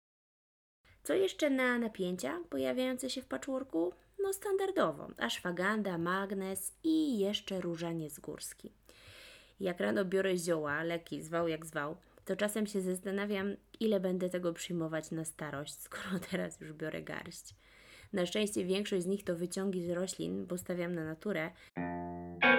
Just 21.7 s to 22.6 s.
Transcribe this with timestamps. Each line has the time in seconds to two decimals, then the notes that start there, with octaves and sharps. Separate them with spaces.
21.77 F2
22.42 B3 A#4 C5 C#5 F#5 G#5